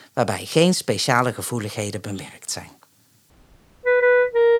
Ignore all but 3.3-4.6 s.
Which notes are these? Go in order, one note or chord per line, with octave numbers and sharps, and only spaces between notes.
B4
B4
A#4